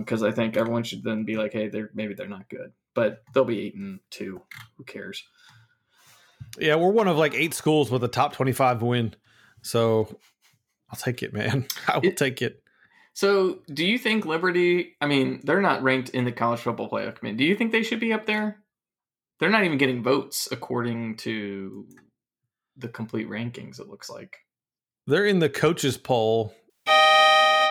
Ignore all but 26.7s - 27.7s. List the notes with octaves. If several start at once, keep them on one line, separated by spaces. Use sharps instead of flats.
D#5 G5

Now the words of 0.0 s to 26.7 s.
Because um, I think everyone should then be like, hey, they're maybe they're not good but they'll be eight and two. Who cares? Yeah, we're one of like eight schools with a top twenty-five win, so I'll take it, man. I will it, take it. So, do you think Liberty? I mean, they're not ranked in the college football playoff committee. Do you think they should be up there? They're not even getting votes according to the complete rankings. It looks like they're in the coaches poll,